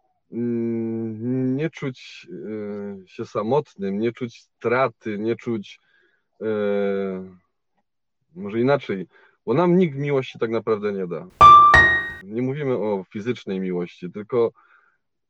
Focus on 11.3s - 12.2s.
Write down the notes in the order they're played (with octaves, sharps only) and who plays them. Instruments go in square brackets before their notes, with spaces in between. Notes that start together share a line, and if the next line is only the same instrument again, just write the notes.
[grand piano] D6
A#6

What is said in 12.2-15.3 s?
Nie mówimy o fizycznej miłości, tylko